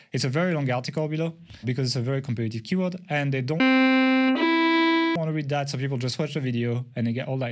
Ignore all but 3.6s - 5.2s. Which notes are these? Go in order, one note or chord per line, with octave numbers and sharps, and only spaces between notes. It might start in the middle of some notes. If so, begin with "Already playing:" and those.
Already playing: C4
E4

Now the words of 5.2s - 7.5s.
want to read that, so people just watch the video and they get all that